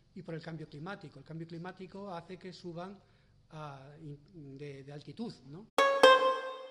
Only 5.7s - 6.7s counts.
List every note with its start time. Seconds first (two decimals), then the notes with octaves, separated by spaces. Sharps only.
5.78 C#5
6.03 C5